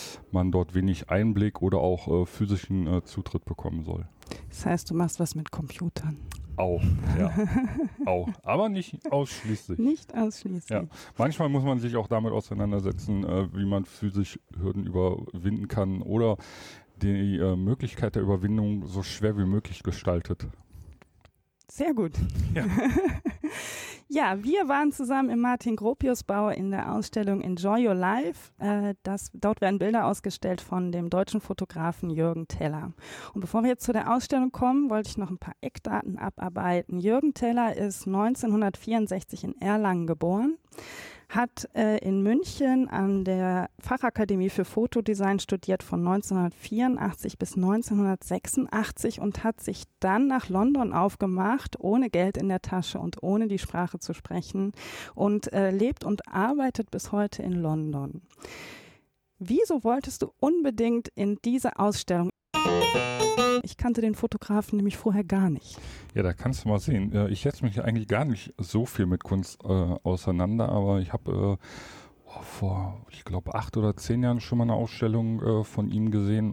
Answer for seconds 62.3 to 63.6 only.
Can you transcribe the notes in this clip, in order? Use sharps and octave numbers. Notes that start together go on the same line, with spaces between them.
D#4
F2
A#4
B2
A4
B3